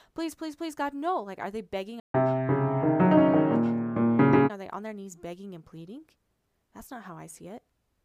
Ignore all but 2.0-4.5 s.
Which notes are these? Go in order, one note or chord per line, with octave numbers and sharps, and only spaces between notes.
C3
C#3
D#3
F#3
D#4
C#4
D#3
A#2
A#2
C#3
C#3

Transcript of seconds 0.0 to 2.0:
Please, please, please, God, no. Like, are they begging?